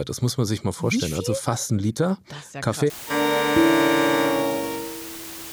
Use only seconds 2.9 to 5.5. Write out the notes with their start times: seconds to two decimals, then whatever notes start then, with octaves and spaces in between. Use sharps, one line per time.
3.11 D3 A3 B3 D4 A#4
3.56 C#2 A#2 C#4 E4